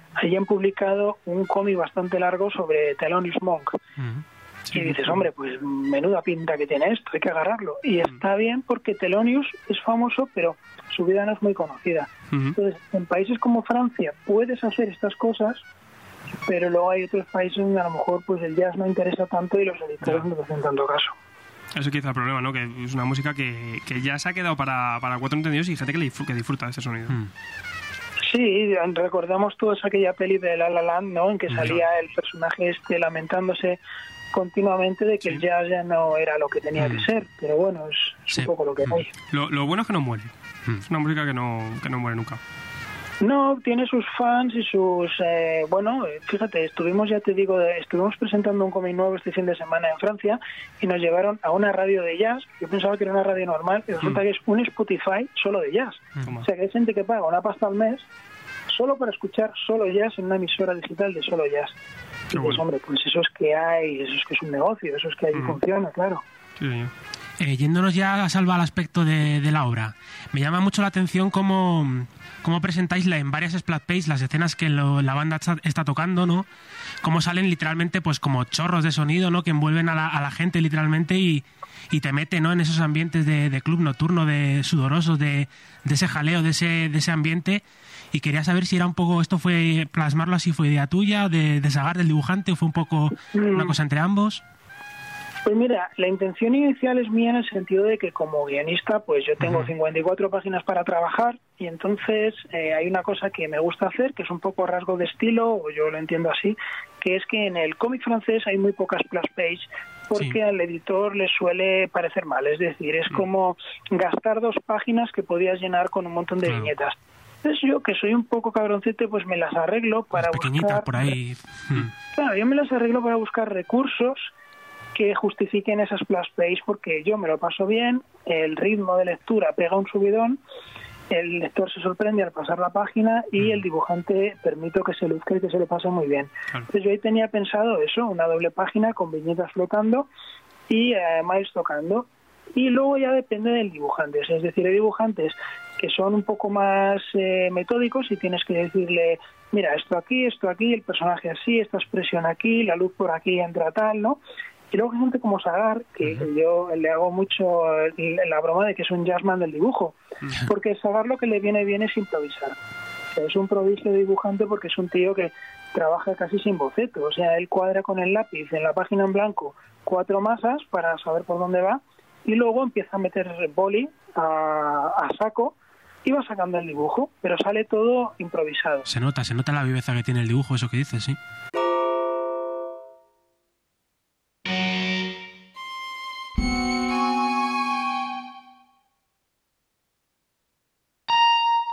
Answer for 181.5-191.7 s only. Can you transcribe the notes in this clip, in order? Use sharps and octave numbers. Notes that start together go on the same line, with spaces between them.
F4 G#4 C5 E5 A#5 D6
F#3 A#4 F#5
C6
B3 C4 F#4 C#7
G#5 C#6
G5
A#5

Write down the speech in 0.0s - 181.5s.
allí han publicado un cómic bastante largo sobre Thelonious Monk. Hmm. y dices, hombre, pues menuda pinta que tiene esto, hay que agarrarlo. Y está bien porque Thelonious es famoso, pero su vida no es muy conocida. Ujú. Entonces, en países como Francia puedes hacer estas cosas, pero luego hay otros países donde a lo mejor pues el jazz no interesa tanto y los editores no te hacen tanto caso. Eso quizá el problema, ¿no? Que es una música que, que ya se ha quedado para, para cuatro entendidos y gente que, le que disfruta de ese sonido. Hmm. Sí, recordamos todos aquella peli de La La Land, ¿no? En que salía el personaje este lamentándose continuamente de que Sí. el jazz ya no era lo que tenía que ser. Pero bueno, es, es Sí. un poco lo que hay. Lo, lo bueno es que no muere. Hmm. Es una música que no, que no muere nunca. No, tiene sus fans y sus... eh, bueno, fíjate, estuvimos, ya te digo, estuvimos presentando un cómic nuevo este fin de semana en Francia y nos llevaron a una radio de jazz. Yo pensaba que era una radio normal y resulta Mm. que es un Spotify solo de jazz. Toma. O sea, que hay gente que paga una pasta al mes solo para escuchar solo jazz en una emisora digital de solo jazz. Qué y pues, hombre, pues eso es que hay, eso es que es un negocio, eso es que ahí Mm. funciona, claro. Sí, señor. Eh, yéndonos ya, Salva, al aspecto de, de la obra, me llama mucho la atención cómo, cómo presentáis la- en varias splat pages las escenas que lo- la banda está, está tocando, ¿no? Cómo salen literalmente pues como chorros de sonido, ¿no? Que envuelven a la, a la gente literalmente y, y te mete, ¿no? En esos ambientes de, de club nocturno, de sudorosos, de, de ese jaleo, de ese, de ese ambiente. Y quería saber si era un poco, esto fue, plasmarlo así, fue idea tuya, de, de Sagar, del dibujante, o fue un poco una Mm. cosa entre ambos. Pues mira, la intención inicial es mía en el sentido de que como guionista, pues yo tengo 54 páginas para trabajar y entonces eh, hay una cosa que me gusta hacer, que es un poco rasgo de estilo, o yo lo entiendo así, que es que en el cómic francés hay muy pocas splash page porque Sí. al editor le suele parecer mal, es decir, es como gastar dos páginas que podías llenar con un montón de Claro. viñetas. Entonces yo, que soy un poco cabroncete, pues me las arreglo para Las pequeñitas buscar... por ahí. Mm. Claro, yo me las arreglo para buscar recursos que justifiquen esas splash page porque yo me lo paso bien, el ritmo de lectura pega un subidón, el lector se sorprende al pasar la página y el dibujante permito que se luzca y que se le pase muy bien. Claro. Entonces yo ahí tenía pensado eso, una doble página con viñetas flotando y eh, Miles tocando. Y luego ya depende del dibujante, es decir, hay dibujantes que son un poco más eh, metódicos y tienes que decirle, mira, esto aquí, esto aquí, el personaje así, esta expresión aquí, la luz por aquí entra tal, ¿no? Y luego gente como Sagar, que yo le hago mucho la broma de que es un jazzman del dibujo, porque Sagar lo que le viene bien es improvisar. O sea, es un prodigio dibujante porque es un tío que trabaja casi sin boceto, o sea, él cuadra con el lápiz en la página en blanco cuatro masas para saber por dónde va y luego empieza a meter boli a, a saco y va sacando el dibujo, pero sale todo improvisado. Se nota, se nota la viveza que tiene el dibujo, eso que dices, sí.